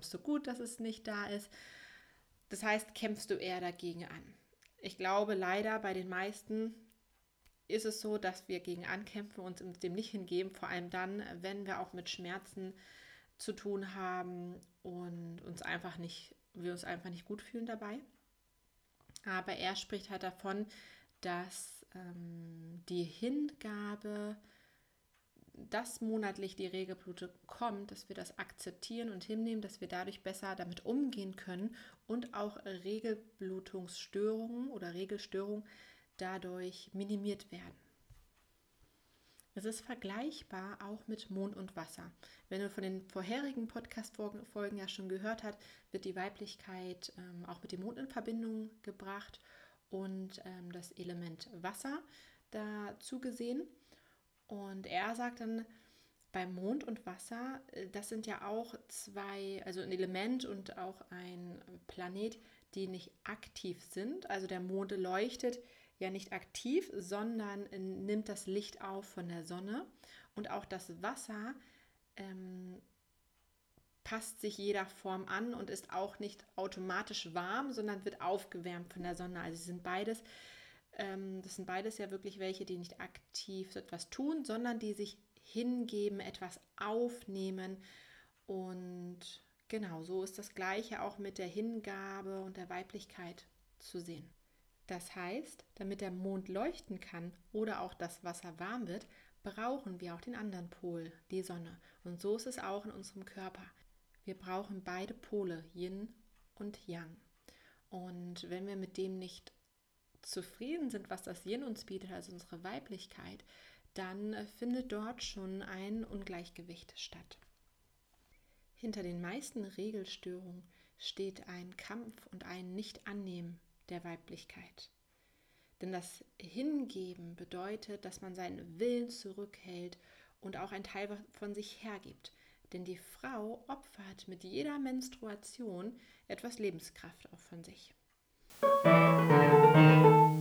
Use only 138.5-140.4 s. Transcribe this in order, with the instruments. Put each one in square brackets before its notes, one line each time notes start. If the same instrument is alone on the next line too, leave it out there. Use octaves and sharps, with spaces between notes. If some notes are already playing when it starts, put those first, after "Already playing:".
[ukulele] C#5
[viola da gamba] E3 [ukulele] D5
[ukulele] D5
C#5
B4
[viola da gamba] D3 [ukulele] A#4
[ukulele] A#4
A4
A#4
[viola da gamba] D#3 [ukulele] C5
[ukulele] B4
A4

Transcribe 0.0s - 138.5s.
es so gut, dass es nicht da ist. Das heißt, kämpfst du eher dagegen an. Ich glaube leider bei den meisten ist es so, dass wir gegen ankämpfen und uns dem nicht hingeben, vor allem dann, wenn wir auch mit Schmerzen zu tun haben und uns einfach nicht, wir uns einfach nicht gut fühlen dabei. Aber er spricht halt davon, dass ähm, die Hingabe, dass monatlich die Regelblute kommt, dass wir das akzeptieren und hinnehmen, dass wir dadurch besser damit umgehen können und auch Regelblutungsstörungen oder Regelstörungen dadurch minimiert werden. Es ist vergleichbar auch mit Mond und Wasser. Wenn du von den vorherigen Podcast-Folgen ja schon gehört hast, wird die Weiblichkeit ähm, auch mit dem Mond in Verbindung gebracht und ähm, das Element Wasser dazu gesehen. Und er sagt dann, beim Mond und Wasser, äh, das sind ja auch zwei, also ein Element und auch ein Planet, die nicht aktiv sind. Also der Mond leuchtet ja nicht aktiv, sondern nimmt das Licht auf von der Sonne. Und auch das Wasser ähm, passt sich jeder Form an und ist auch nicht automatisch warm, sondern wird aufgewärmt von der Sonne. Also sie sind beides, ähm, das sind beides ja wirklich welche, die nicht aktiv so etwas tun, sondern die sich hingeben, etwas aufnehmen. Und genau so ist das Gleiche auch mit der Hingabe und der Weiblichkeit zu sehen. Das heißt, damit der Mond leuchten kann oder auch das Wasser warm wird, brauchen wir auch den anderen Pol, die Sonne. Und so ist es auch in unserem Körper. Wir brauchen beide Pole, Yin und Yang. Und wenn wir mit dem nicht zufrieden sind, was das Yin uns bietet, also unsere Weiblichkeit, dann findet dort schon ein Ungleichgewicht statt. Hinter den meisten Regelstörungen steht ein Kampf und ein Nicht-Annehmen der Weiblichkeit. Denn das Hingeben bedeutet, dass man seinen Willen zurückhält und auch einen Teil von sich hergibt. Denn die Frau opfert mit jeder Menstruation etwas Lebenskraft auch von sich.